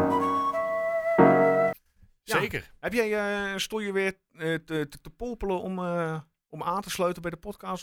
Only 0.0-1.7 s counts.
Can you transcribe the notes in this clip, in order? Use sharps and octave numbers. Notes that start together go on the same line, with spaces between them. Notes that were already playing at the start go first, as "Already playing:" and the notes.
Already playing: G#1 F#2 D#3 A#3 D#4
B5
C#6
E5
C#3 F#3 A#3 D#4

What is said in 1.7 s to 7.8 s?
zeker. Heb jij, eh stond je weer te, te, te popelen om, om aan te sluiten bij de podcast?